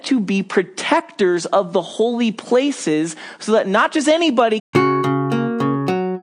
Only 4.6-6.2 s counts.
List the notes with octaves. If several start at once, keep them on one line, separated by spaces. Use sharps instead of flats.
C#3 F#4
C#3
A#3
C#3
F#3